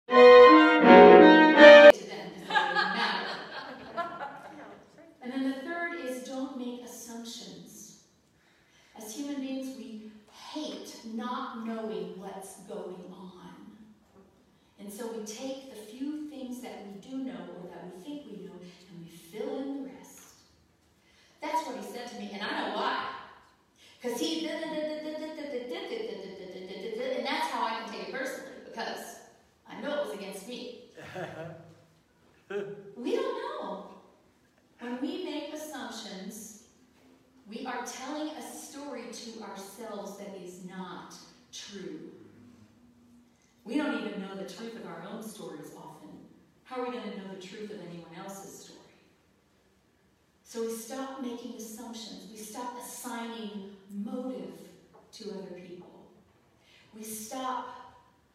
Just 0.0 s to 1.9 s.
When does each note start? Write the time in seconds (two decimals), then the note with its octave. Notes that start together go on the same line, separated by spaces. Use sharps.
0.11 B3 B4 D#5 C6
0.49 D#4 F5
0.82 F#3 A#3 B3 D#4 F4 G#4
1.17 D#4
1.56 A#3 D4 D#4 D5 D#5 G5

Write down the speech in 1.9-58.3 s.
it to them because doesn't matter. And then the third is don't make assumptions. As human beings, we hate not knowing what's going on. And so we take the few things that we do know or that we think we know and we fill in the rest. That's what he said to me, and I know why. Because he, and that's how I can take it personally, because I know it was against me. We don't know. When we make assumptions, we are telling a story to ourselves that is not true. We don't even know the truth of our own stories often. How are we going to know the truth of anyone else's story? So we stop making assumptions. We stop assigning motive to other people. We stop